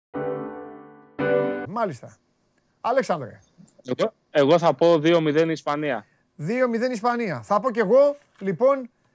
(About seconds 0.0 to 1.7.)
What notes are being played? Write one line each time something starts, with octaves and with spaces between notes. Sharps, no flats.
D3 A3 G4 B4
D3 G3 B3 D4 B4